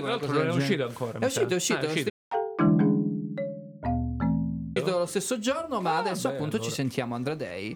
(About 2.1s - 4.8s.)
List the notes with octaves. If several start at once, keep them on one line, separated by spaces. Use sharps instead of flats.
G4 A4 F5 G5 A#5
D3 E3 F#3 G#3 D4 E4
G3 G#3 C#4 D4 G#4
C#5
D2 A#2 B3 F5
E3 A3 C4